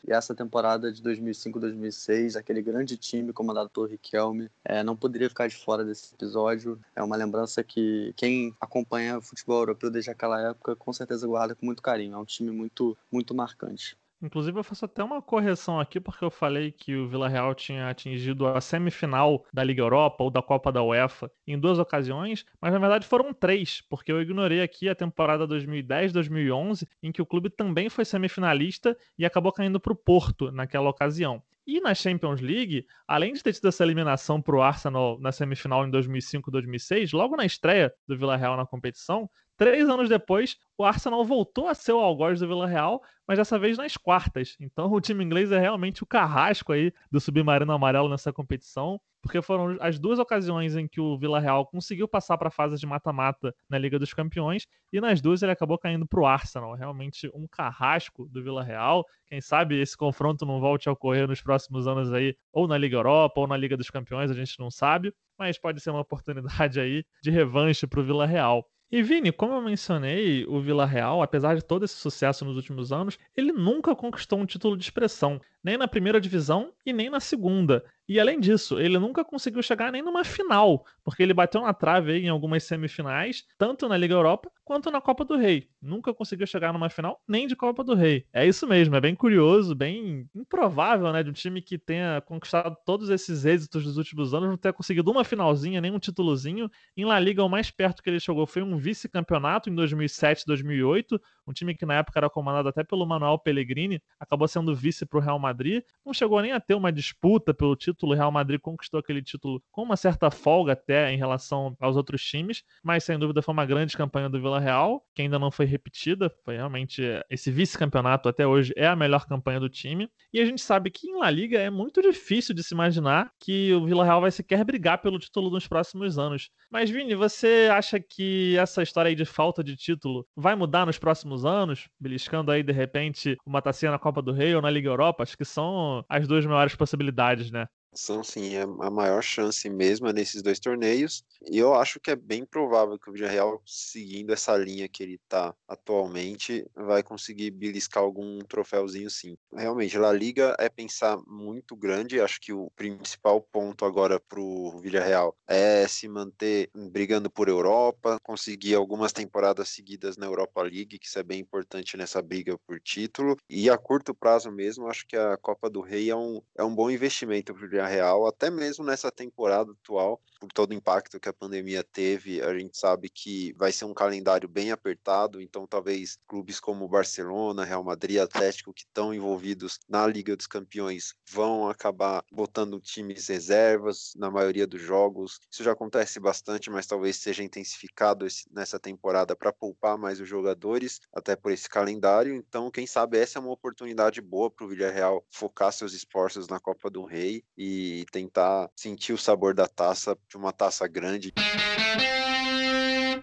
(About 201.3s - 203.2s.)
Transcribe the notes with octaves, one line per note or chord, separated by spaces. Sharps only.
G#3
G#3
A3
C4